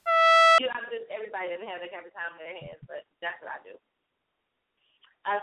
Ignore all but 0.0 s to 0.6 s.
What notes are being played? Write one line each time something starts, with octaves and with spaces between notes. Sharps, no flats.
E5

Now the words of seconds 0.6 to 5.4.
you, I'm just, everybody doesn't have that kind of time in their hands, but that's what I do. Uh,